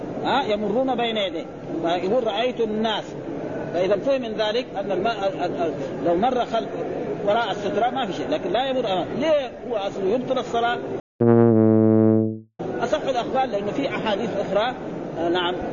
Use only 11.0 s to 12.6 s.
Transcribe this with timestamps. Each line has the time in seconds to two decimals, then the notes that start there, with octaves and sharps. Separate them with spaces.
11.20 A#2
11.52 A2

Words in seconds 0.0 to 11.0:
ها؟ يمرون بين يديه. فيقول رأيت الناس فإذا فهم من ذلك أن الماء لو مر خلف وراء السترة ما في شيء لكن لا يمر أمام. ليه هو أصله يبطل الصلاة؟